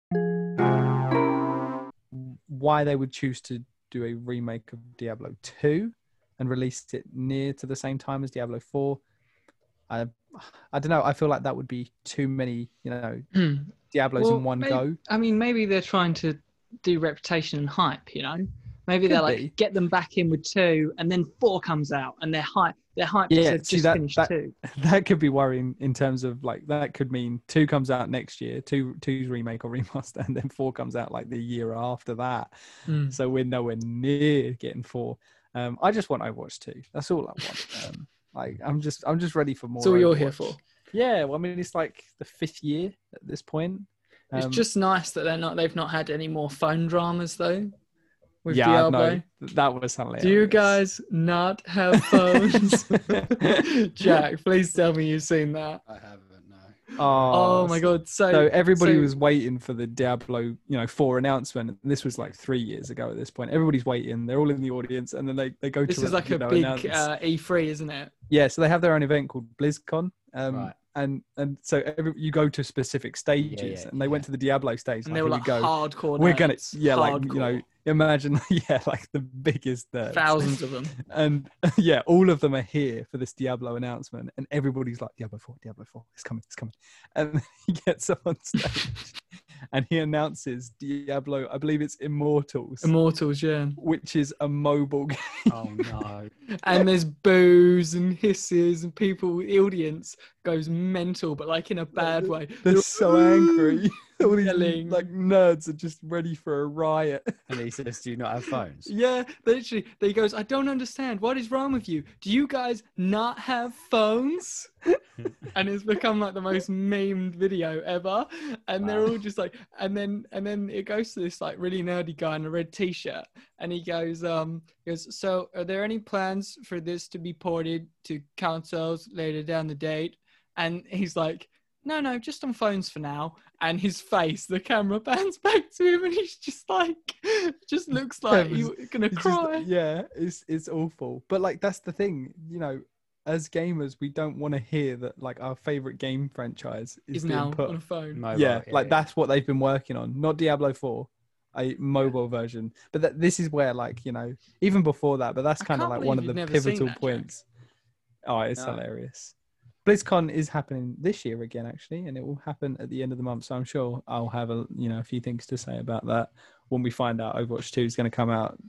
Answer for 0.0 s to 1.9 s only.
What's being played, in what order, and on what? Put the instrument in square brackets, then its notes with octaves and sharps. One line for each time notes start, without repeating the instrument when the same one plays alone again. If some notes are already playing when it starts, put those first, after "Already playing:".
[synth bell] F3 G#4
[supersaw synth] C3 [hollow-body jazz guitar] G#3 F#4 [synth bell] F4 G#5
[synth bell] C#4 B5 [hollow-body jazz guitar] E4 A#4